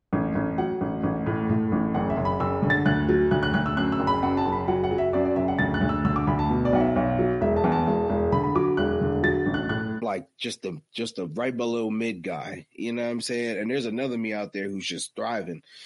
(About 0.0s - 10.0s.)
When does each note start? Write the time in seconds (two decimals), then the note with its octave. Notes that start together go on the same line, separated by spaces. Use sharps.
0.13 A1
0.35 A1
0.58 F#3 F#5
0.81 A1
1.03 A1
1.26 A2
1.49 A2
1.72 A1
1.94 F#1 F#5
2.10 E5
2.17 F#1
2.25 B5
2.40 F#1 E6
2.62 D3
2.70 A6
2.86 D2 F#6
3.09 F#3
3.31 D2 F#6
3.43 F#6
3.54 D2 F#6
3.66 E6
3.77 F#2 F#6
3.92 E6
4.00 F#1
4.07 B5
4.22 F#2 F#5
4.37 A5
4.45 F#1
4.52 B5
4.68 F#3 F#5
4.84 F#5
4.91 F#3
4.98 E5
5.13 F#2 D5
5.25 D5
5.36 F#1 E5
5.48 F#5
5.59 D2 A6
5.74 F#6
5.81 D2
5.89 E6
6.05 D3 E6
6.16 D6
6.27 D2 B5
6.39 A5
6.50 B2
6.65 D5
6.73 B1 F#5
6.80 E5
6.96 B1
7.19 F#3
7.41 E1 E5
7.56 A5
7.64 E2
7.72 A5
7.87 E1
8.10 E1
8.32 D3 B5
8.44 B5
8.55 F#3 D6
8.77 E1 F#6
9.01 D3
9.23 F#3 A6
9.46 A1
9.54 F#6
9.69 A2 F#6